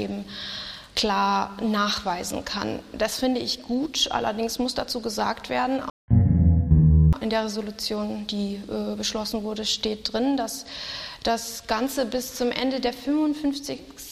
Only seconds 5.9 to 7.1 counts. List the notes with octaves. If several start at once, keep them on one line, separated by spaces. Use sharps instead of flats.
F#2 A#2
E2 C#3
D#2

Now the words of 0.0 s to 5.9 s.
eben klar nachweisen kann. Das finde ich gut. Allerdings muss dazu gesagt werden,